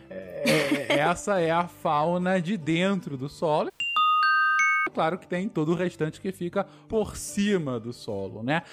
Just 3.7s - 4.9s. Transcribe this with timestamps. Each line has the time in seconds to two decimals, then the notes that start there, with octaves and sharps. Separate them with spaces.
3.80 F7
3.96 D#6
4.23 G6
4.59 C#7